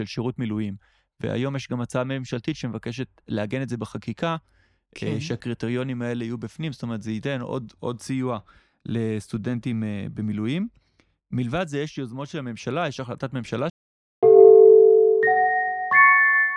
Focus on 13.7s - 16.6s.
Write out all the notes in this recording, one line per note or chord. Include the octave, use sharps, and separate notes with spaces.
G4 A4 F5
F#5 A#6
C#6 A6 C7 C#7